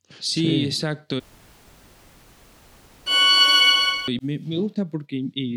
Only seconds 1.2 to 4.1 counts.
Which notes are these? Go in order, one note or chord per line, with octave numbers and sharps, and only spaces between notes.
C#6 F#6